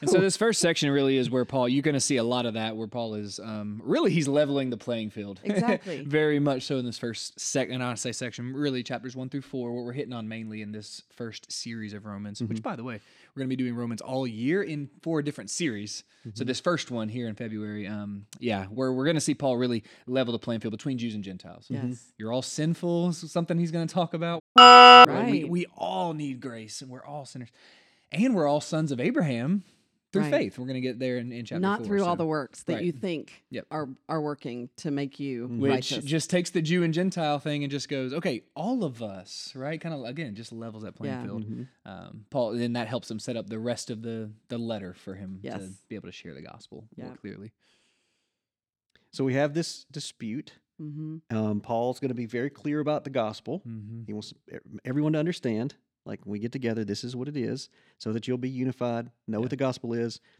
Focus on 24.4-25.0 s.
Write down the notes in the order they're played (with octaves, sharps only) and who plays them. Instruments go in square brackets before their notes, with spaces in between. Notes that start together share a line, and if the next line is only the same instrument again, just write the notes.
[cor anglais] B3 [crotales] E6